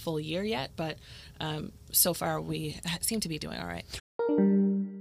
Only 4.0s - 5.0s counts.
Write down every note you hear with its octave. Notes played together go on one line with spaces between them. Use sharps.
A#4
D4
G3